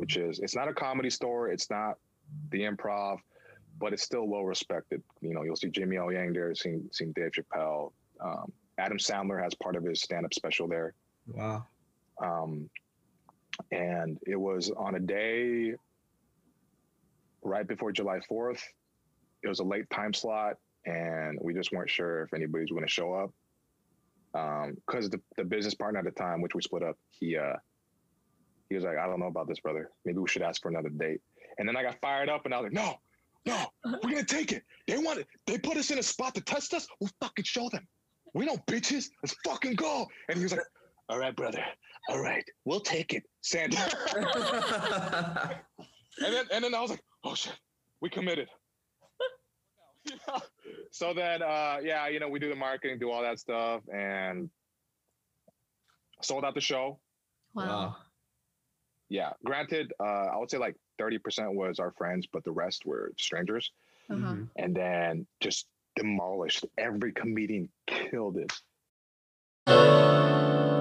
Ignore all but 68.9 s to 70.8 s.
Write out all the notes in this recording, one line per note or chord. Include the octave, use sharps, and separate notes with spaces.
D3 F3 A3 B3 C#4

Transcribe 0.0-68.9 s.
which is it's not a comedy store. It's not the improv, but it's still well respected. You know, you'll see Jimmy O Yang there, seeing seeing Dave Chappelle. Um, Adam Sandler has part of his stand up special there. Wow. Um, and it was on a day right before July 4th. It was a late time slot, and we just weren't sure if anybody was going to show up. Because um, the, the business partner at the time, which we split up, he uh, he was like, I don't know about this, brother. Maybe we should ask for another date. And then I got fired up, and I was like, No, no, we're gonna take it. They want it. They put us in a spot to test us. We'll fucking show them. We don't bitches. Let's fucking go. And he was like, All right, brother. All right, we'll take it, Sandy. and then and then I was like, Oh shit, we committed. so then, uh, yeah, you know, we do the marketing, do all that stuff, and sold out the show. Wow. wow. Yeah. Granted, uh, I would say like 30% was our friends, but the rest were strangers. Uh-huh. Mm-hmm. And then just demolished. Every comedian killed it.